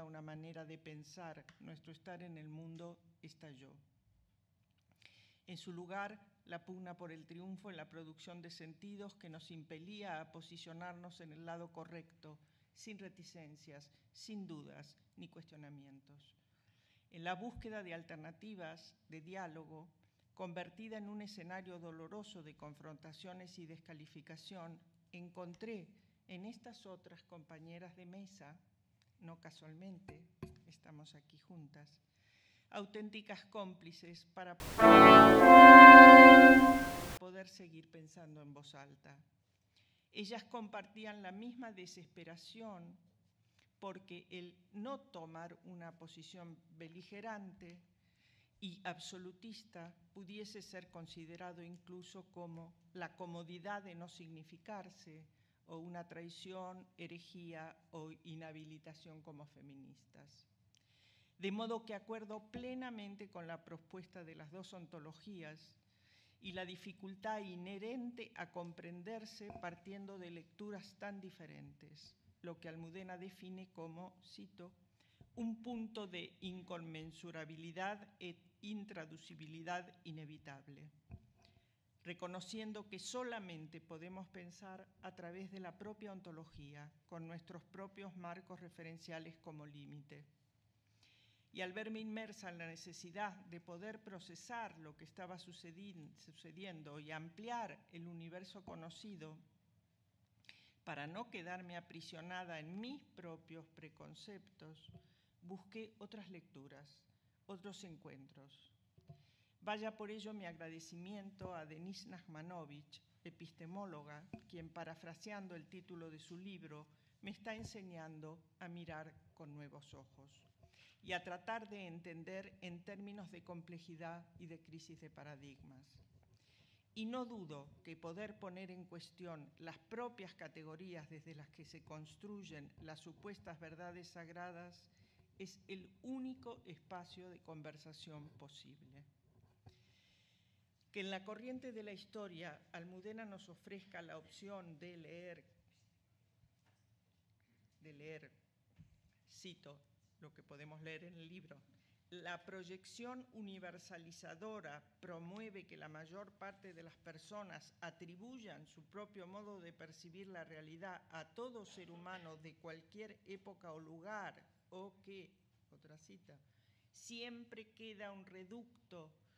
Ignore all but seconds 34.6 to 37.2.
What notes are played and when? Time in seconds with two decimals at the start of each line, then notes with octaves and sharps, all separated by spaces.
34.79 F#2 A2 D3 E3 A3
35.38 C4 C#4 F4 C5